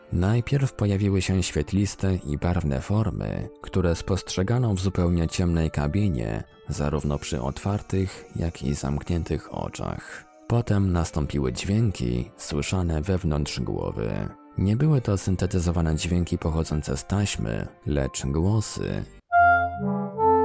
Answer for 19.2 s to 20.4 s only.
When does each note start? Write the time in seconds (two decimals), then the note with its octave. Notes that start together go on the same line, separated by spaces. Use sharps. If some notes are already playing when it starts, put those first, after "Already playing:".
19.32 F2 F5
19.74 C#3 E3 G3
20.16 F2 A4